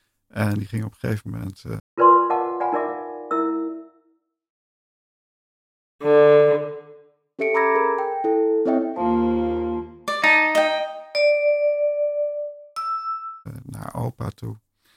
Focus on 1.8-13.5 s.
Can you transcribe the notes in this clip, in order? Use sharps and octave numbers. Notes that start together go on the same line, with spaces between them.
F4 A#4 B4 D5 G#5 C6
A#4 D#5 F5 F#5 A5 D6
D5 F5 F#5 G#5 B5
D#4 A#4 D5 E5 D6
F5
E4 A#4 E5 E6
D3
C#4 G4 A4 E5 C#7 D7
A#5 B5 D6 E6 G#6 A#6
G#4 A#4
G5
E4 A4
C4 E4 C#5 D#5 E5 G5
D#2 F3 A#3
D5
D#4 A5
D#5 G5
D5
E6